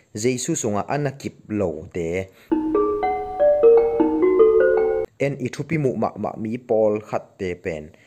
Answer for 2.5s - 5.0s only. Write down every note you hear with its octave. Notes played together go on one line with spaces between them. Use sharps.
D#4
G#4
F#5
D5
A#4
G5
D#4
F#4
A4
C5
G5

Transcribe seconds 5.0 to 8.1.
En ithupi mu ma ma mi pol khat te pen